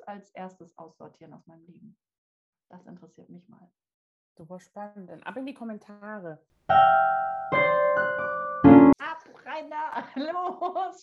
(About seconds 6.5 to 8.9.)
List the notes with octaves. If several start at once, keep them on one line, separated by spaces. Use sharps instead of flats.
E5 F#5 G5 F6 A#6
C5 D5 C6 G6 A6 C7
F#6
D6
A#3 C#4 D4 F4 A4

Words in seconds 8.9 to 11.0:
Ab, Rainer, los,